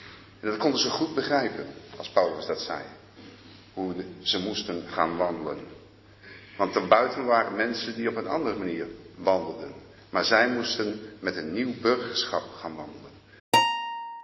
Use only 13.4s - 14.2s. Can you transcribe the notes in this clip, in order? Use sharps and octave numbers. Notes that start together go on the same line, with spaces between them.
A#5